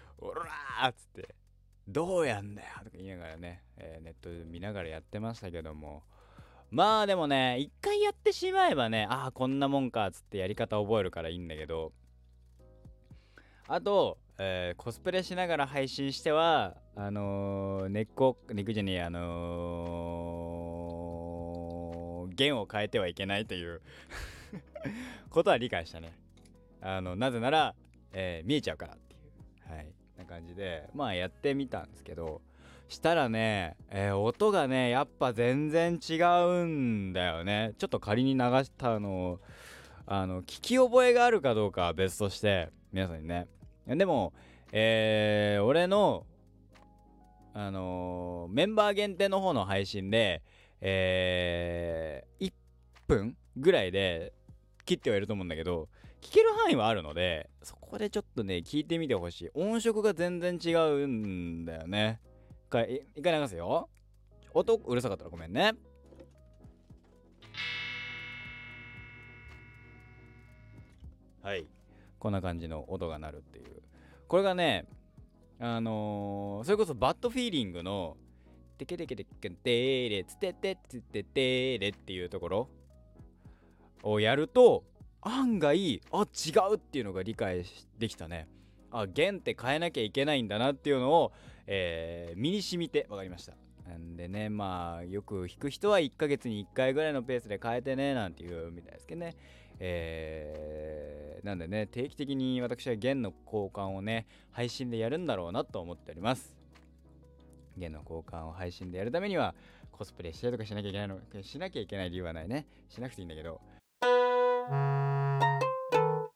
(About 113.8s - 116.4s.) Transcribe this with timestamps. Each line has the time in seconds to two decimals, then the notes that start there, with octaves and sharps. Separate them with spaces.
114.02 B3 B4
114.70 C#3
115.40 F5 A#5
115.61 C5
115.92 D#3 A4 B4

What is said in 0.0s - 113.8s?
「おらー!」っつって「どうやんだよ!」とか言いながらね、えー、ネットで見ながらやってましたけどもまあでもね一回やってしまえばねああこんなもんかっつってやり方覚えるからいいんだけどあと、えー、コスプレしながら配信してはあのー、根っこ根っこじゃねえあのー、弦を変えてはいけないということは理解したね。あの、なぜなら、えー、見えちゃうからっていう、はい、な感じで、まあやってみたんですけど、したらね、えー、音がね、やっぱ全然違うんだよね。ちょっと仮に流したの、あの、聞き覚えがあるかどうかは別として、皆さんにね。でも、えー、俺の、あのー、メンバー限定の方の配信で、えー、1 分ぐらいで切ってはいると思うんだけど、聞ける範囲はあるので、そこでちょっとね、聞いてみてほしい。音色が全然違うんだよね。一回、一回流すよ。音うるさかったらごめんね。はい。こんな感じの音が鳴るっていう。これがね、あのー、それこそバッドフィーリングの、テケテケテケテーレツテテツテテーレっていうところをやると案外あ違うっていうのが理解できたね。あ弦って変えなきゃいけないんだなっていうのを、えー、身に染みて分かりました。なんでねまあよく弾く人は1ヶ月に1回ぐらいのペースで変えてねなんていうみたいですけどね。えー、なんでね定期的に私は弦の交換をね配信でやるんだろうなと思っております。弦の交換を配信でやるためにはコスプレしたりとかしなきゃいけないのしなきゃいけない理由はないね。しなくていいんだけど。